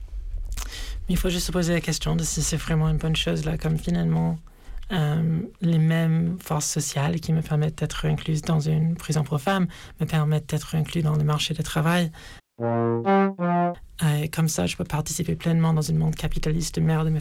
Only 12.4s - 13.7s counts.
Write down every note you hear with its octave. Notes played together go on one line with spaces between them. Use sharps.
A#2
G3
F3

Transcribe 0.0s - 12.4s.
il faut juste se poser la question de si c'est vraiment une bonne chose, là, comme finalement euh, les mêmes forces sociales qui me permettent d'être incluse dans une prison pour femmes me permettent d'être inclus dans le marché du travail.